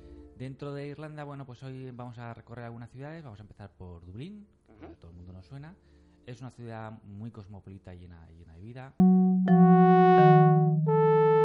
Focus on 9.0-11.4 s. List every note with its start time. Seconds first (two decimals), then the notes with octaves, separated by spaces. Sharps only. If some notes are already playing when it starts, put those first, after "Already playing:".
Already playing: F#3 F#4
9.48 F3 F#4
10.18 D#3
10.89 A4